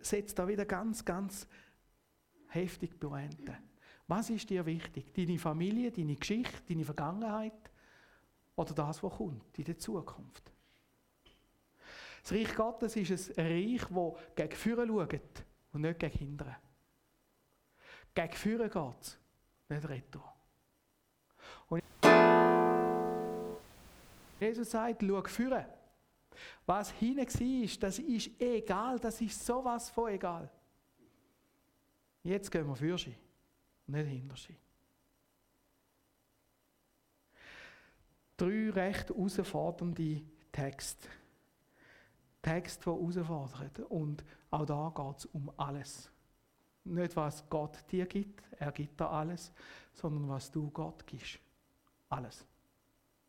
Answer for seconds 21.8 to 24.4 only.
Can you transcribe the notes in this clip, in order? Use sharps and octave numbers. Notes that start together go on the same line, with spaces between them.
F3 A3 B3 D4 F4 G#4